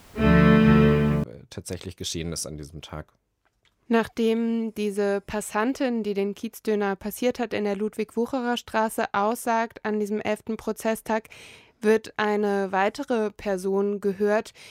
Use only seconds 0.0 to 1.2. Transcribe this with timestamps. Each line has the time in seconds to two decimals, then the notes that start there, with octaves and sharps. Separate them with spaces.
0.17 D2 D3 F3 A3
0.63 D2 D3 F3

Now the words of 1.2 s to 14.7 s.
äh, tatsächlich geschehen ist an diesem Tag. Nachdem diese Passantin, die den Kiezdöner passiert hat, in der Ludwig-Wucherer Straße aussagt an diesem elften Prozesstag, wird eine weitere Person gehört,